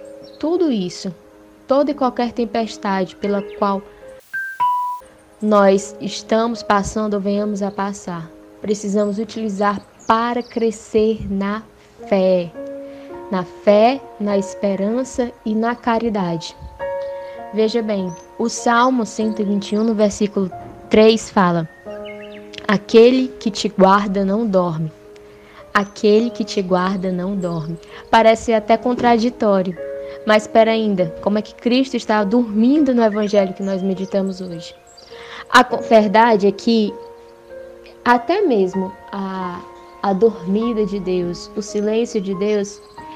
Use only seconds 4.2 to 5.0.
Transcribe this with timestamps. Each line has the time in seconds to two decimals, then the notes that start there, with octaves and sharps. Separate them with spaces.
4.34 G6
4.60 B5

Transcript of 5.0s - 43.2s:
nós estamos passando ou venhamos a passar. Precisamos utilizar para crescer na fé, na fé, na esperança e na caridade. Veja bem, o Salmo 121, no versículo 3, fala: Aquele que te guarda não dorme. Aquele que te guarda não dorme. Parece até contraditório, mas espera ainda, como é que Cristo está dormindo no evangelho que nós meditamos hoje? A verdade é que até mesmo a, a dormida de Deus, o silêncio de Deus,